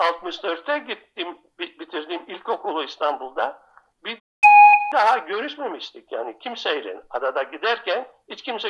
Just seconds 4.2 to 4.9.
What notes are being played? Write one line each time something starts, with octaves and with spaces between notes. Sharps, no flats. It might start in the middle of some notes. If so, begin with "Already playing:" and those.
G#5